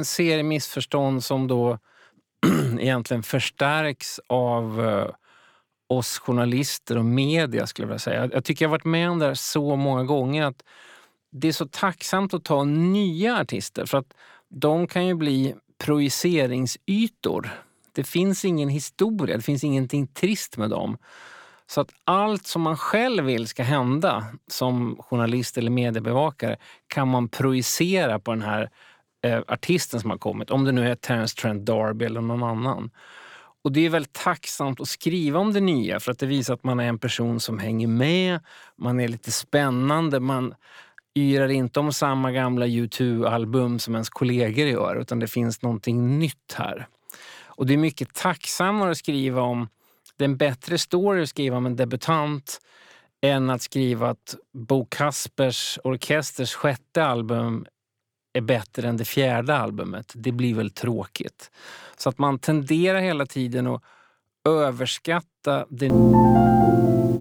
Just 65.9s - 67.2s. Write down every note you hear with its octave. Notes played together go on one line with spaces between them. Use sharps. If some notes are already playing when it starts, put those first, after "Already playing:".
Already playing: B1 A2 F3 A3 C4
A5
G5
F5
G5
B1 A2 F3 A3 C4 F5
E5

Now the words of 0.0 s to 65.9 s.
serie missförstånd som då egentligen förstärks av eh, oss journalister och media skulle jag vilja säga. Jag tycker jag har varit med om det här så många gånger att det är så tacksamt att ta nya artister för att de kan ju bli projiceringsytor. Det finns ingen historia, det finns ingenting trist med dem. Så att allt som man själv vill ska hända som journalist eller mediebevakare kan man projicera på den här eh, artisten som har kommit. Om det nu är Terence Trent D'Arby eller någon annan. Och det är väldigt tacksamt att skriva om det nya för att det visar att man är en person som hänger med, man är lite spännande, man yrar inte om samma gamla U2-album som ens kollegor gör utan det finns någonting nytt här. Och det är mycket tacksammare att skriva om, det är en bättre story att skriva om en debutant än att skriva att Bo Kaspers Orkesters sjätte album är bättre än det fjärde albumet. Det blir väl tråkigt. Så att man tenderar hela tiden att överskatta det